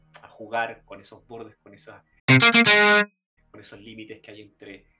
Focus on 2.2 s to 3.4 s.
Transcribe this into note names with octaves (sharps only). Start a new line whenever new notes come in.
C3
A#3
A#3
G#3